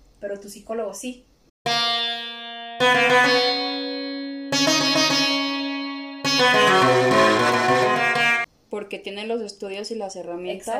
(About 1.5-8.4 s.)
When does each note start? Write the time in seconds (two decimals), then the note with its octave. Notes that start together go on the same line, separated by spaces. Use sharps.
1.66 A#3
2.80 B3
2.94 A#3
3.10 B3
3.24 C#4
4.52 C#4
4.67 D#4
4.81 C#4
4.95 D#4
5.10 C#4
6.25 C#4
6.39 B3
6.54 G#3
6.67 F#3
6.82 B2
7.11 G#2
7.39 A#2
7.53 A#2
7.68 B2
7.82 G#3
7.96 A#3
8.15 A#3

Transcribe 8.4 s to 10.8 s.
Porque tiene los estudios y las herramientas.